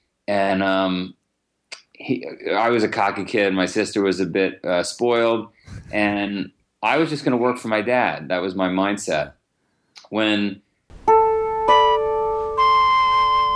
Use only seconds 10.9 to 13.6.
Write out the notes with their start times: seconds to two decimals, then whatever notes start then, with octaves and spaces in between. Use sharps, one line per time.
11.08 A4
11.68 D5 B5
12.58 C6